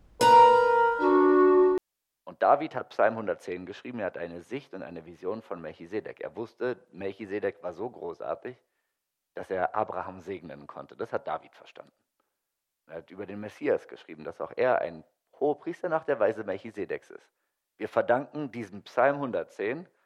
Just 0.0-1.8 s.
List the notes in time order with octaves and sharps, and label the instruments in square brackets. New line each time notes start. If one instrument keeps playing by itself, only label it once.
[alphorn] A#4 [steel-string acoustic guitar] B4 A#5
[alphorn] D4 [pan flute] F#4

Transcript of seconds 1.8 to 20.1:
Und David hat Psalm 110 geschrieben, er hat eine Sicht und eine Vision von Melchisedek. Er wusste, Melchisedek war so großartig, dass er Abraham segnen konnte. Das hat David verstanden. Er hat über den Messias geschrieben, dass auch er ein Hohepriester nach der Weise Melchisedeks ist. Wir verdanken diesem Psalm 110